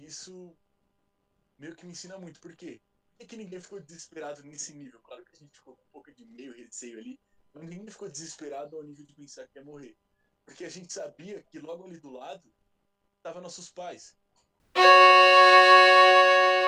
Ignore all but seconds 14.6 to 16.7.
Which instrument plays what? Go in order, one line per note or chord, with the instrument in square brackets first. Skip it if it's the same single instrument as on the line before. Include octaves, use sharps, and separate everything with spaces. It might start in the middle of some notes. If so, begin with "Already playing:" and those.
[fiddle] F#4 C#5